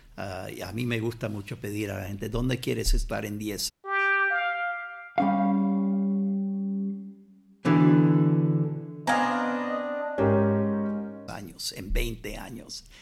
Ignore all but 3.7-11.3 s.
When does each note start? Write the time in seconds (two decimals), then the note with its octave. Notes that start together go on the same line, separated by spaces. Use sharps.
3.84 G4
4.30 F5
5.18 G3 C#4 F5
7.65 B2 D3 E3
9.07 B3 C4 D4 D#5 F5 G#5 A#5
10.18 G#2 C#4 G4 A#4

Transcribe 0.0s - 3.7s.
Ah, a mí me gusta mucho pedir a la gente, ¿dónde quieres estar en 10